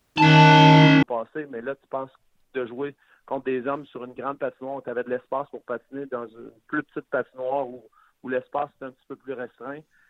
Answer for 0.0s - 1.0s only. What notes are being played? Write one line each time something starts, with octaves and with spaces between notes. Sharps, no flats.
D#3 C#4 A5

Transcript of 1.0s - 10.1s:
passé, mais là, tu penses de jouer contre des hommes sur une grande patinoire où tu avais de l'espace pour patiner dans une plus petite patinoire où, où l'espace est un petit peu plus restreint.